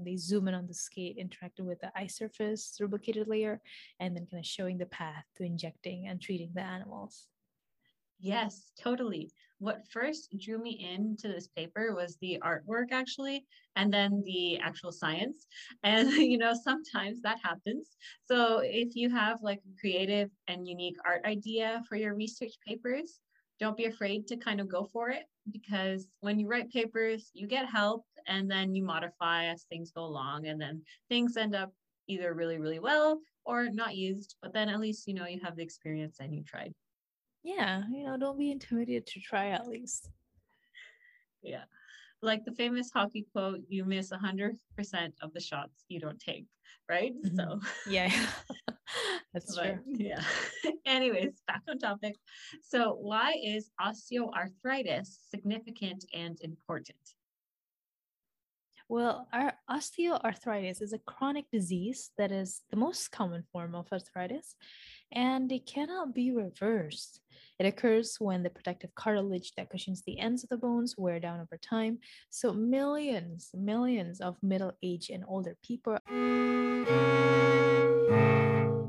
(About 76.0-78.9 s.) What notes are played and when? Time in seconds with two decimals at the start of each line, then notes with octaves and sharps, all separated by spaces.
76.10 B3 G#4
76.86 C3 C#4 A#4
78.09 A2 C#3